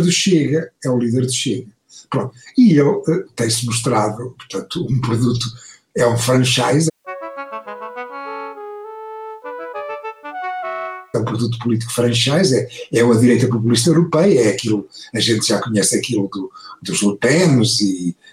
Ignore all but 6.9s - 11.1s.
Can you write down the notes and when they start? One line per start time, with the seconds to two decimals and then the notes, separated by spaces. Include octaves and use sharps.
7.07 F#4 C#5
7.22 E4
7.37 C#4
7.52 A3
7.66 G#3 B4
7.81 A3
7.96 B3
8.11 C#4
8.26 A4
8.55 G#4
8.85 A4
9.44 D4 B4
9.59 E4
9.74 G#4 D5
9.89 A4
10.04 A4
10.24 D4
10.33 F#5
10.43 F#4
10.63 F#4 E5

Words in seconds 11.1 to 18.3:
é um produto político franchise, é, é a direita populista europeia, é aquilo, a gente já conhece aquilo do, dos Le e,